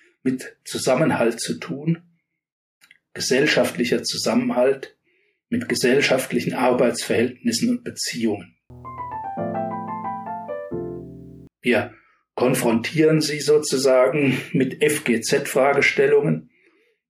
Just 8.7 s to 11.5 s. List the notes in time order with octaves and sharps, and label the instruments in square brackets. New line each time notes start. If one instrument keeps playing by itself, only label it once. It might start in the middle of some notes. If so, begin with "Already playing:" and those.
Already playing: [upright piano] E2 B2
C6
B5
A5
G5
A2 F3 B3 D5 F5
E5 G5
G5 B5
A5 C6
G5 B5
F5 A5
B4 D5
D2 C3 F3 F4 A4